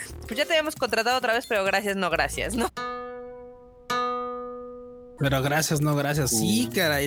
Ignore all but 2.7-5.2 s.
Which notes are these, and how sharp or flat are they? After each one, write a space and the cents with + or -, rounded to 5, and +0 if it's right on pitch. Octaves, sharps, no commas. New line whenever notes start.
B3 -5
B3 -5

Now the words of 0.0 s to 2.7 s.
pues ya te habíamos contratado otra vez, pero gracias, no gracias, ¿no?